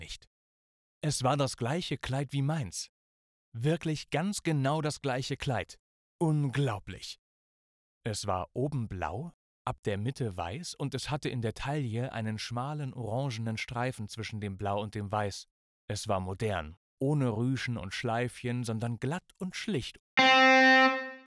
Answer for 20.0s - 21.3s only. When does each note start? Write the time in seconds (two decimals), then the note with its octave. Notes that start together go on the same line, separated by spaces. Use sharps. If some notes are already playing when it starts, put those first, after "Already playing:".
20.19 C4